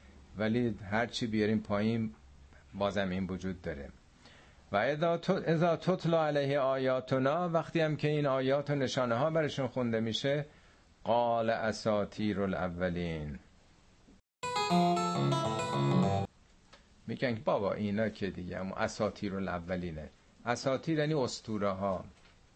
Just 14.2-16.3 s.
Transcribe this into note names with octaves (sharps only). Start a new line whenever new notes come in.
B4
G#4
F3
A4
C#2
E4
A2
B4
C#2
B1
G2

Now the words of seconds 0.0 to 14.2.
ولی هرچی بیاریم پایین بازم این وجود داره. و اذا تطلا علیه آیاتنا وقتی هم که این آیات و نشانه ها برشون خونده میشه قال اساتیر الاولین.